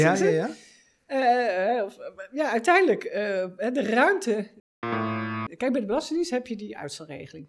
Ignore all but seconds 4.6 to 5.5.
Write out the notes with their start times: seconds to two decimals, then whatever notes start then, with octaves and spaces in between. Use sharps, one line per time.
4.83 A#2
4.92 A2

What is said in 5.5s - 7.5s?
Kijk, bij de Belastingdienst heb je die uitstelregeling.